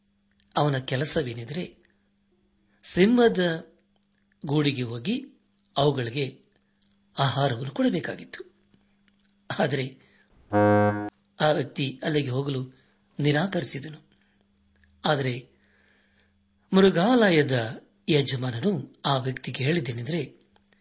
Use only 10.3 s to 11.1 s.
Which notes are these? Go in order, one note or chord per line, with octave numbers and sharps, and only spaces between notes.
G#2